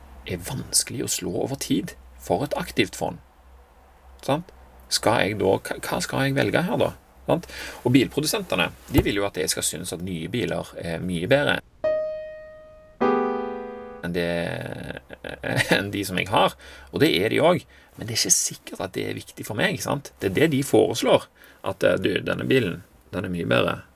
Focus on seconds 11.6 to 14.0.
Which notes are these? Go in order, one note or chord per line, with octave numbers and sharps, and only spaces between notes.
D#5
A3 B3 G4 G#4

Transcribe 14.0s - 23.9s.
enn, det, enn de som jeg har. Og det er de òg. Men det er ikke sikkert at det er viktig for meg. Sant? Det er det de foreslår. At eh, du, denne bilen den er mye bedre.